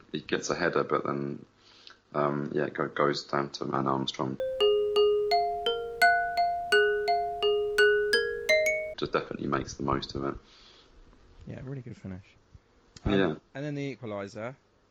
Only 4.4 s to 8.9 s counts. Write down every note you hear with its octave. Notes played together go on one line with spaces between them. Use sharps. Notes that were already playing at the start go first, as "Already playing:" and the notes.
Already playing: C5
G#4
G#4
F5
A#4
F5 F#6
F5
G#4 F#6
F5
G#4
G#4 F#6
A#4 G#6
D#5 C7
C#7